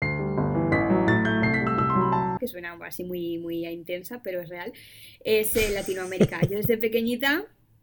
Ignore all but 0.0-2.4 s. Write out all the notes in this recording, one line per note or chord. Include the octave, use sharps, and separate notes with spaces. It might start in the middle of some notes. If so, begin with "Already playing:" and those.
D2 C7
G3
G1
E3
A1 B6
F#3
A2 A6
A3 G6
C2 C7
B6
G3
E6
C2 E6
C6
F#3
B5
A5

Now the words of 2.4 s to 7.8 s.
que suena así muy, muy intensa, pero es real, es eh, Latinoamérica. Yo desde pequeñita